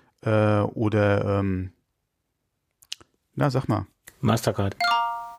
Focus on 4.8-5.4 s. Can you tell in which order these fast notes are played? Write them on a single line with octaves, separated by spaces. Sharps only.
F5 F6 D6 A#5